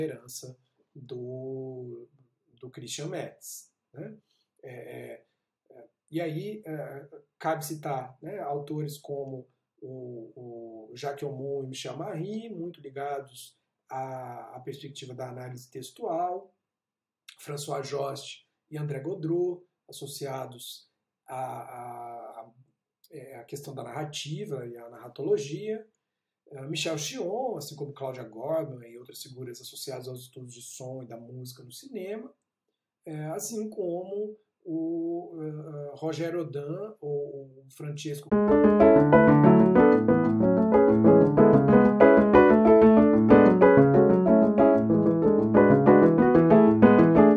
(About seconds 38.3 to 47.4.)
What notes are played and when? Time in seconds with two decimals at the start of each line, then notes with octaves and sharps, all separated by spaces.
38.32 G#3
38.48 D4 A4
38.64 G#3
38.80 C#4 E4 A4
38.96 D3
39.12 A3 E4 B4
39.27 D3
39.43 F#3 A3 E4
39.60 F#3
39.75 B3 D4 A4
39.92 A2
40.08 E3 B3
40.24 A2
40.40 F#3 C#4
40.57 A3
40.72 C#4 G#4 B4
40.88 A2
41.04 E3 G#3 C#4 G#4
41.21 D3
41.37 G#3 B3 E4 A4
41.53 C#3
41.68 G#3 B3
41.84 G#3
42.00 C#4 E4 G#4 B4
42.17 G#3
42.33 D4 F#4 B4
42.50 A3
42.65 E4 A4
42.82 A3
42.97 D4 A4
43.13 A2
43.29 G#3 B3 D4 A4
43.45 F#3
43.61 C#4 G#4 B4
43.77 C#3
43.94 G#3 C#4 F#4 A4
44.09 F#3
44.26 A3 C#4 E4
44.42 G#3
44.58 C#4 E4 G#4
44.74 A2
44.90 E3 G#3
45.06 E3
45.22 G#3 D4 A4
45.38 A2
45.54 G#3 D4 F#4 B4
45.70 C#3
45.86 G#3 D4 F#4 B4
46.02 E3
46.18 B3 F#4
46.35 E3
46.50 A3 E4 G#4
46.67 A2
46.82 G#3 B3
46.98 E3
47.15 A3 D4 G#4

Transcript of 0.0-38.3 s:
herança do, do Christian Metz. Né? É, é, é e aí é, cabe citar né, autores como o, o Jacques Aumont e Michel Marie, muito ligados à, à perspectiva da análise textual, François Jost e André Godreau, associados a, a, é, a questão da narrativa e a narratologia. Michel Chion, assim como Claudia Gordon e outras figuras associadas aos estudos de som e da música no cinema, assim como o Rogério Odan ou o Francesco